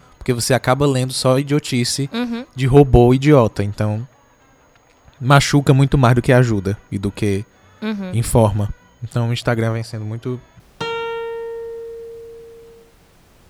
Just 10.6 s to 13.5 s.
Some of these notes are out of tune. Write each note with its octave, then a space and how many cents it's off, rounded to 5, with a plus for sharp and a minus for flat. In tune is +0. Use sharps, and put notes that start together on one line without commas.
A#4 -20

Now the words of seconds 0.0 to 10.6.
porque você acaba lendo só idiotice uhum. de robô idiota, então machuca muito mais do que ajuda e do que Uhum. informa. Então o Instagram vem sendo muito